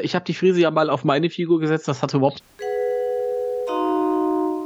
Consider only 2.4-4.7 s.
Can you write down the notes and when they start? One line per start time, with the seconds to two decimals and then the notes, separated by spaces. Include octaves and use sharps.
2.59 G#4 B4 F#5
3.67 D#4 F#4 D#5 F5 A#5 C6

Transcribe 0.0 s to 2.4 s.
ich habe die Friese ja mal auf meine Figur gesetzt. Das hat überhaupt